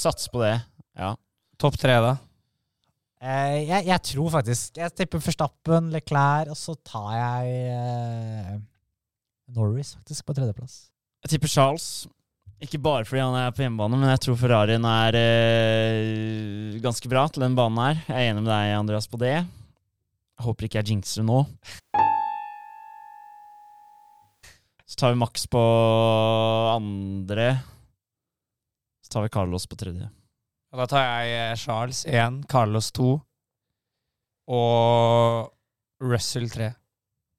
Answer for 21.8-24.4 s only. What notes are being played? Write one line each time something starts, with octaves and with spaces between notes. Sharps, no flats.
G#5 A5